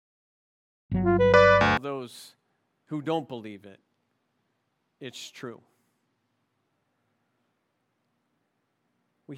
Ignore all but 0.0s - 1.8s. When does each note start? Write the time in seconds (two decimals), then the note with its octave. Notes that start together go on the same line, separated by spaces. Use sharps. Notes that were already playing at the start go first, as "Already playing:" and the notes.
0.91 G1 F#3
1.04 F4
1.19 B4
1.34 B4 D5
1.61 D2